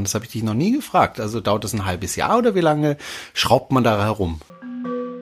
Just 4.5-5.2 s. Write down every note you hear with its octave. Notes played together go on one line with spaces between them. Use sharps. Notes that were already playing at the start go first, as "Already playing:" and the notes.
Already playing: F3
B3
F3 B4